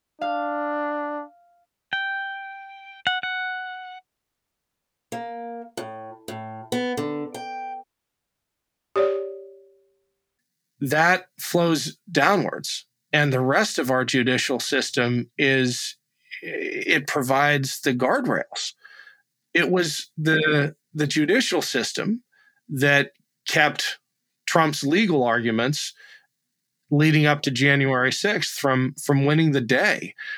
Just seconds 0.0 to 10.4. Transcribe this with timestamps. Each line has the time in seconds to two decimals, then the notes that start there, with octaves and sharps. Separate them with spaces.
0.21 D4 F5
1.93 G5
3.07 F#5
3.23 F#5
5.12 A#3
5.77 A2
6.28 A2
6.72 B3
6.97 D3
7.34 G5
8.96 G4 C#5 D5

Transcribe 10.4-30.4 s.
that flows downwards. And the rest of our judicial system is, it provides the guardrails. It was the, the judicial system that kept Trump's legal arguments leading up to January 6th from, from winning the day.